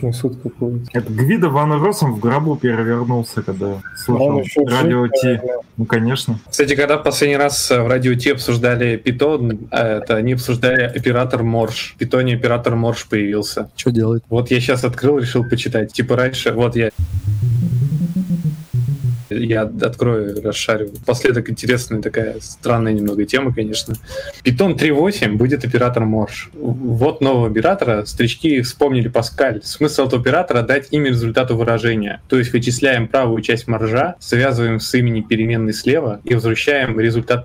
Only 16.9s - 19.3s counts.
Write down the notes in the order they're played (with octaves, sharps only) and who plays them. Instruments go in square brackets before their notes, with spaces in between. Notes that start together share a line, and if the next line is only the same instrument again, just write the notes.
[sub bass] F2
F#2
G#2
B2
A#2
F3
B2
C#3
D#3
F3
F#3
F3
D#3
B2
C#3
B2